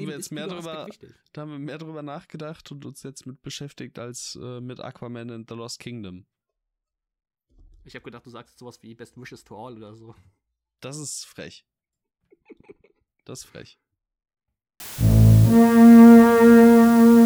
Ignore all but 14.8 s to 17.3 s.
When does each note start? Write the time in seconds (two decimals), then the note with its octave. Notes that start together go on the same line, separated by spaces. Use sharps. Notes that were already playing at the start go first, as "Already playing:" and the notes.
15.02 A1
15.49 A#3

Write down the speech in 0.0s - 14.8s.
Leben wir jetzt mehr drüber, da haben wir mehr drüber nachgedacht und uns jetzt mit beschäftigt als äh, mit Aquaman and the Lost Kingdom. Ich habe gedacht, du sagst sowas wie Best Wishes to All oder so. Das ist frech. das ist frech.